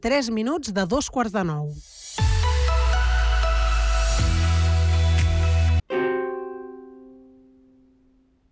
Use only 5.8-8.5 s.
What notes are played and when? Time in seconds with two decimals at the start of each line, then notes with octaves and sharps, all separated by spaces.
5.90 C4 F#4 G4 C5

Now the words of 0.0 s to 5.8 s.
3 minuts de dos quarts de nou.